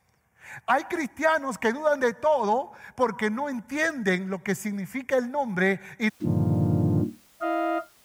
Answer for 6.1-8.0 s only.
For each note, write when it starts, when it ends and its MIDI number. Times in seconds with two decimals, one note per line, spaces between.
6.23 7.01 43
6.23 7.01 46
6.23 7.01 50
6.23 7.01 51
6.23 7.01 53
7.41 7.78 64
7.41 7.78 75
7.41 7.78 77